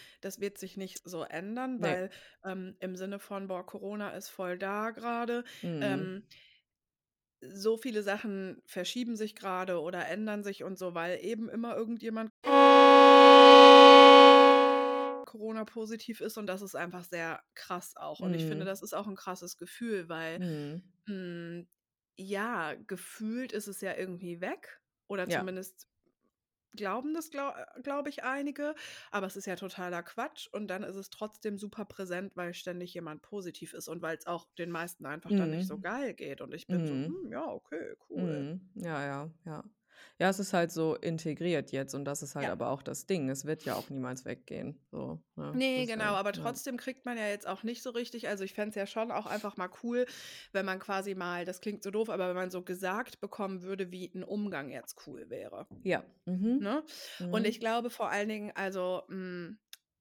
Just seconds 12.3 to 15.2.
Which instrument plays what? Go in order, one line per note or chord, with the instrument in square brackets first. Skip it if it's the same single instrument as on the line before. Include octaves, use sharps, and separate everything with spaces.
[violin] B3 C#4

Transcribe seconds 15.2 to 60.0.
Corona-positiv ist und das ist einfach sehr krass auch. Und ich finde, Mhm. das ist auch ein krasses Gefühl, weil Mhm. hm, ja, gefühlt ist es ja irgendwie weg oder Ja. zumindest glauben das, glaube glaub ich, einige, aber es ist ja totaler Quatsch und dann ist es trotzdem super präsent, weil ständig jemand positiv ist und weil es auch den meisten einfach dann nicht so Mhm. geil geht und ich bin so: Mhm. „Hm, ja, okay, cool.“ Mhm. Ja, ja, ja. Ja, es ist halt so integriert jetzt und das ist halt Ja. aber auch das Ding. Es wird ja auch niemals weggehen, so, ne? Ne, ist genau, ja aber ja. trotzdem kriegt man ja jetzt auch nicht so richtig also, ich fände es ja schon auch einfach mal cool, wenn man quasi mal das klingt so doof, aber wenn man so gesagt bekommen würde, wie 'n Umgang jetzt cool wäre, Ja. Mhm. ne? Und ich Mhm. glaube vor allen Dingen also, hm,